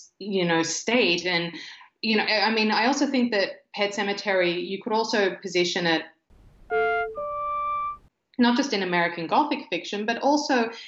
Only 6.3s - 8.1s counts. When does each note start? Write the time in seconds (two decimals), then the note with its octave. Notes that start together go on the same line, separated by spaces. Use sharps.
6.71 A4 F5
7.17 D5 D6